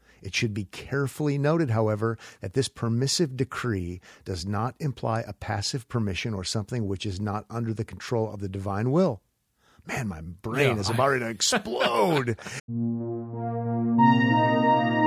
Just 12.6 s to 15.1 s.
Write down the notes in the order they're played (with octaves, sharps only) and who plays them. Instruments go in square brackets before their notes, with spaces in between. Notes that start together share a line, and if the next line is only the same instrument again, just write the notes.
[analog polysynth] A#2
A#2
A#3
A#2
C3 A#5
D#4
A#3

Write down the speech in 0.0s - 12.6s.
It should be carefully noted, however, that this permissive decree does not imply a passive permission or something which is not under the control of the divine will. Man, my brain Yeah, is about to explode.